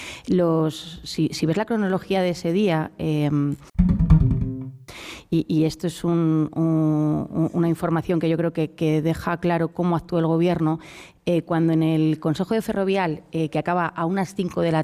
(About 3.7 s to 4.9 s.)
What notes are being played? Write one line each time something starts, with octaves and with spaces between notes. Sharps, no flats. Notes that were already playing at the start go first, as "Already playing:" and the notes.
F#3
F#3
E3
D#3
C3
C3
C3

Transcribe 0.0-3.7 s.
Los, si, ves la cronología de ese día, eh,